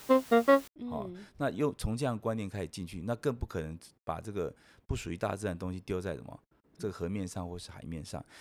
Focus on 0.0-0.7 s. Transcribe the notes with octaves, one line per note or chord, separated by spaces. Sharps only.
C4
A#3
C#4